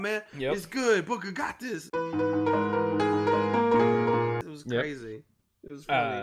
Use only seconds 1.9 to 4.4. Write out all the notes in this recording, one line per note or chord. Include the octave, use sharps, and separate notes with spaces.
E3 B4
G#2
B4
G#2
A#4
G#3
E3 A#4
G#2
G#4
G#2
A#4
G#3
A#3 A#4
A#2 A#4
G#4
A#3
A#4
A#2